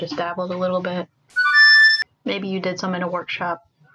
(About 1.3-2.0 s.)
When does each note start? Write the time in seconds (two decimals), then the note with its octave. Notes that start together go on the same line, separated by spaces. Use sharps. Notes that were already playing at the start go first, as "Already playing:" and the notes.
1.37 F#6
1.45 D6
1.53 A6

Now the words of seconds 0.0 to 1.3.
just dabbled a little bit.